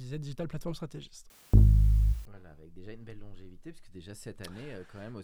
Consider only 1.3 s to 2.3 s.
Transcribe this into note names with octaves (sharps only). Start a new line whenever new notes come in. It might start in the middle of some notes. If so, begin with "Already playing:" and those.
G#1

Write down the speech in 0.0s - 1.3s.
disais, digital platform stratégiste.